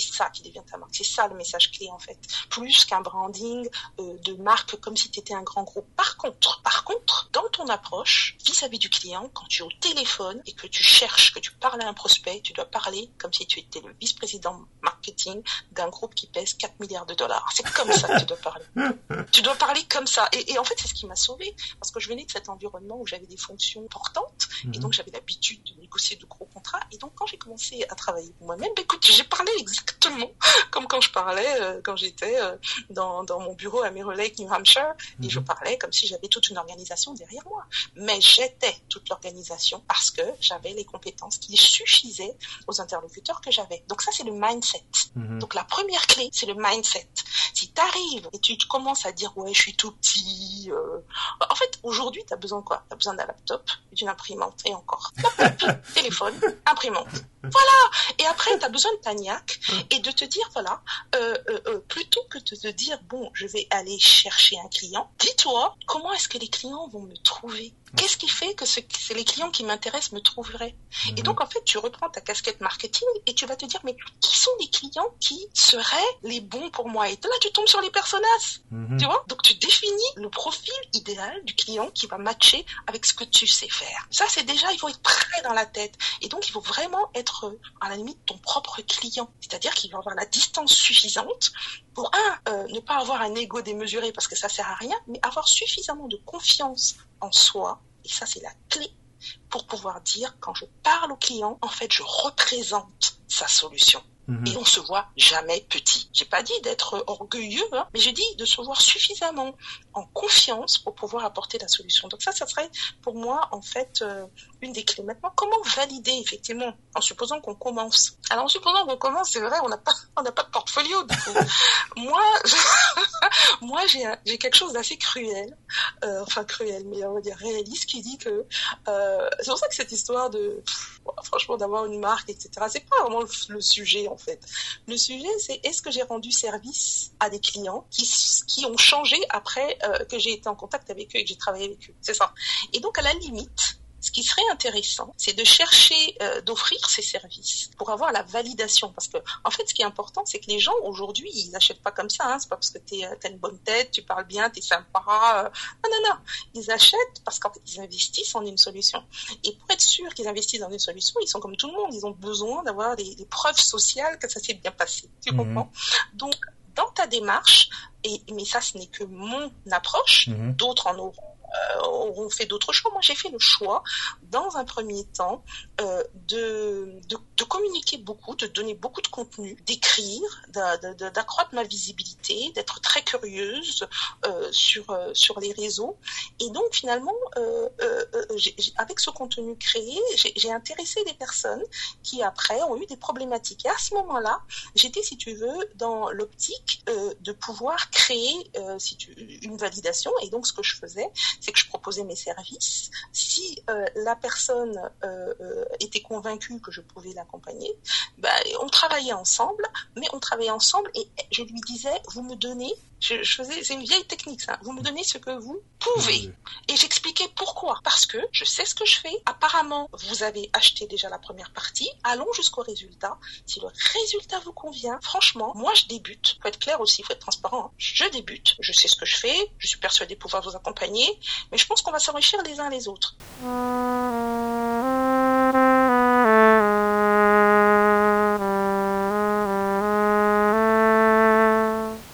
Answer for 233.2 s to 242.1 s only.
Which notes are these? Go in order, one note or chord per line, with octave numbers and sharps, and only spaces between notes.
B3
A#3
C4
C4
B3
A3
G#3
G3
G#3
G3
G#3
A3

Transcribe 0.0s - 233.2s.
ça qui devient ta marque, c'est ça le message clé en fait, plus qu'un branding de marque comme si tu étais un grand groupe. Par contre, par contre, dans ton approche vis-à-vis -vis du client, quand tu es au téléphone et que tu cherches, que tu parles à un prospect, tu dois parler comme si tu étais le vice-président marketing d'un groupe qui pèse 4 milliards de dollars. C'est comme ça que tu dois parler. tu dois parler comme ça. Et, en fait, c'est ce qui m'a sauvé parce que je venais de cet environnement où j'avais des fonctions importantes et mhm. donc j'avais l'habitude de négocier de gros contrats. Et donc, quand j'ai commencé à travailler pour moi-même, bah, écoute, j'ai parlé exactement comme quand je parlais euh, quand j'étais euh, dans, dans, mon bureau à Mirror Lake, New Hampshire, et je mhm. parlais comme si j'avais toute une organisation derrière moi. Mais j'étais toute l'organisation parce que j'avais les compétences qui suffisaient aux interlocuteurs que j'avais. Donc ça, c'est le mindset. Mhm. Donc la première clé, c'est le mindset. Si tu arrives et tu commences à dire ouais, je suis tout petit, euh... en fait, aujourd'hui, tu as besoin de quoi? Tu as besoin d'un laptop, d'une imprimante et encore. téléphone, imprimante. Voilà. Et après, tu as besoin de ta niaque et de te dire voilà, euh, euh, plutôt que de te dire bon, je vais aller chercher un client, dis-toi comment est-ce que les clients vont me trouver? Qu'est-ce qui fait que c'est les clients qui m'intéressent me trouveraient? Et mhm. donc en fait, tu reprends ta casquette marketing et tu vas te dire mais qui sont les clients qui seraient les bons pour moi? Et là, tu tombes sur les personas, mhm. tu vois? Donc tu définis le profil idéal du client qui va matcher avec ce que tu sais faire. Ça, c'est déjà, il faut être prêt dans la tête. Et donc, il faut vraiment être à la limite ton propre client. C'est-à-dire qu'il va avoir la distance suffisante pour un, euh, ne pas avoir un ego démesuré parce que ça sert à rien, mais avoir suffisamment de confiance en soi, et ça c'est la clé, pour pouvoir dire quand je parle au client, en fait je représente sa solution. Mhm. Et on se voit jamais petit. J'ai pas dit d'être orgueilleux, hein, mais j'ai dit de se voir suffisamment en confiance pour pouvoir apporter la solution. Donc ça, ça serait pour moi en fait euh, une des clés. Maintenant, comment valider effectivement en supposant qu'on commence? Alors en supposant qu'on commence, c'est vrai, on n'a pas on n'a pas de portfolio. Du coup. moi, moi j'ai j'ai quelque chose d'assez cruel, euh, enfin cruel, mais on va dire réaliste, qui dit que euh, c'est pour ça que cette histoire de franchement d'avoir une marque, etc. C'est pas vraiment le, sujet en fait. Le sujet, c'est est-ce que j'ai rendu service à des clients qui ont changé après euh, que j'ai été en contact avec eux et que j'ai travaillé avec eux? C'est ça. Et donc à la limite, ce qui serait intéressant, c'est de chercher euh, d'offrir ces services pour avoir la validation. Parce que, en fait, ce qui est important, c'est que les gens aujourd'hui, ils n'achètent pas comme ça. Hein. C'est pas parce que tu euh, as une bonne tête, tu parles bien, tu es sympa. Euh... Non, non, non. Ils achètent parce qu'en fait, ils investissent en une solution. Et pour être sûr qu'ils investissent dans une solution, ils sont comme tout le monde. Ils ont besoin d'avoir des, des, preuves sociales que ça s'est bien passé. Tu mmh. comprends? Donc, dans ta démarche, et, mais ça, ce n'est que mon approche, mmh. d'autres en auront euh, fait d'autres choix. Moi, j'ai fait le choix, dans un premier temps, euh, de, de, communiquer beaucoup, de donner beaucoup de contenu, d'écrire, d'accroître ma visibilité, d'être très curieuse euh, sur sur les réseaux. Et donc, finalement, avec ce contenu créé, j'ai intéressé des personnes qui après ont eu des problématiques. Et à ce moment-là, j'étais, si tu veux, dans l'optique de pouvoir créer une validation. Et donc, ce que je faisais, c'est que je proposais mes services. Si euh, la personne euh, euh, était convaincue que je pouvais l'accompagner, bah, on travaillait ensemble, mais on travaillait ensemble et je lui disais, vous me donnez, je, je faisais, c'est une vieille technique ça, vous me donnez ce que vous pouvez. Et j'expliquais pourquoi. Parce que je sais ce que je fais. Apparemment, vous avez acheté déjà la première partie. Allons jusqu'au résultat. Si le résultat vous convient, franchement, moi je débute. Faut être clair aussi, faut être transparent. Hein. Je débute. Je sais ce que je fais. Je suis persuadée pouvoir vous accompagner. Mais je pense qu'on va s'enrichir les uns les autres.